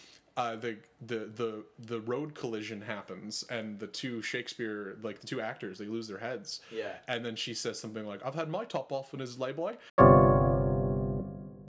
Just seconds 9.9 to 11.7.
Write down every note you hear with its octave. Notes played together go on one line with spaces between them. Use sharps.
G1 C3 B3 F4 C#5 D5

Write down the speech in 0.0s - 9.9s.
uh, the the the the road collision happens and the two Shakespeare like the two actors they lose their heads Yeah. and then she says something like I've had my top off and his layboy